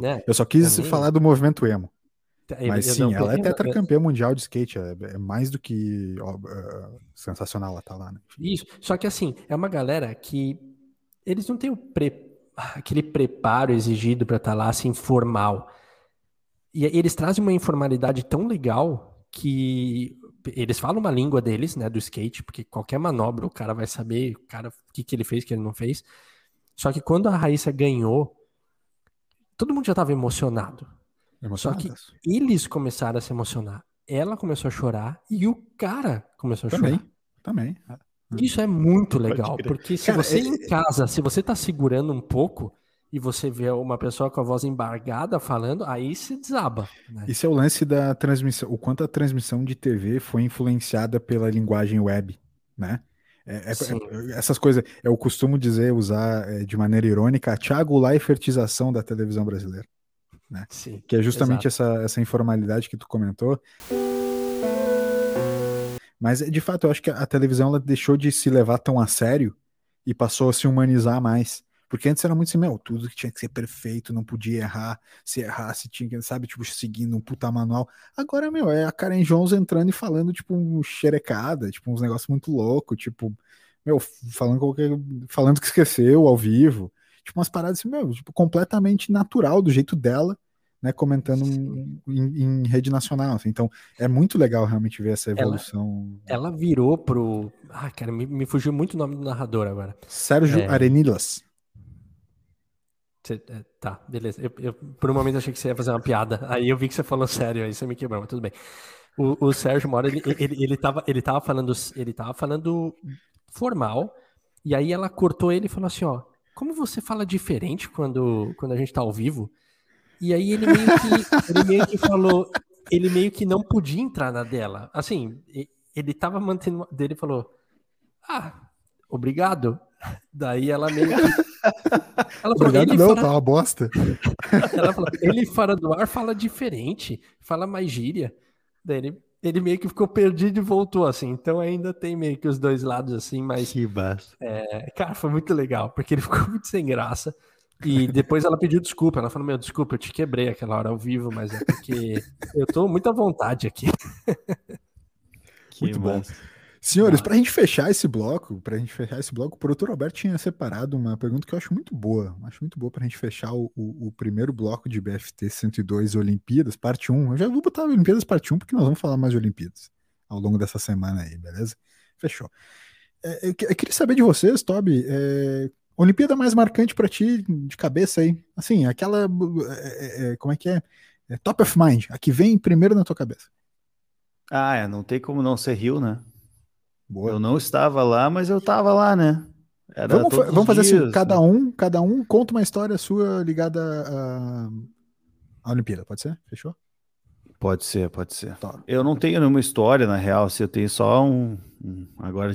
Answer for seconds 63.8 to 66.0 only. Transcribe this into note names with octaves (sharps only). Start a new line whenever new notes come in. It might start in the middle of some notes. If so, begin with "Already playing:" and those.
B3 G4
A3 B4
C5
B4
B2 C5
B4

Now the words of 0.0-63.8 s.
Né? Eu só quis também... falar do movimento emo. Tá, Mas sim, ela é tetracampeã mundial de skate, é, é mais do que ó, uh, sensacional ela tá lá, né? Isso, só que assim, é uma galera que eles não têm o pre... aquele preparo exigido para estar tá lá, assim, formal. E eles trazem uma informalidade tão legal que eles falam uma língua deles, né, do skate, porque qualquer manobra o cara vai saber o cara, o que, que ele fez, o que ele não fez. Só que quando a Raíssa ganhou, todo mundo já estava emocionado. Só que eles começaram a se emocionar. Ela começou a chorar e o cara começou a também, chorar. Também. Isso é muito legal, porque se cara, você é... em casa, se você tá segurando um pouco e você vê uma pessoa com a voz embargada falando, aí se desaba. Né? Isso é o lance da transmissão, o quanto a transmissão de TV foi influenciada pela linguagem web, né? É, é, é, essas coisas, eu costumo dizer, usar é, de maneira irônica, a Thiago Leifertização da televisão brasileira né? Sim, que é justamente essa, essa informalidade que tu comentou.